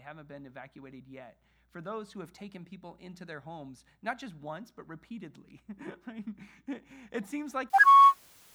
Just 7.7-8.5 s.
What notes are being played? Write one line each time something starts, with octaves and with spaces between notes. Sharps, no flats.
G5
G#6
C#6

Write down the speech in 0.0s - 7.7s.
haven't been evacuated yet. For those who have taken people into their homes, not just once, but repeatedly. it seems like